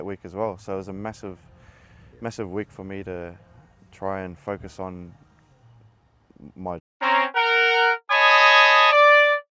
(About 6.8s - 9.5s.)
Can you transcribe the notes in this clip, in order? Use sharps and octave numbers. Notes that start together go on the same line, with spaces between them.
C4 C#4 A#5
A#4 F#5
C#5 D#5 G#5 A5 B5 D#6
D5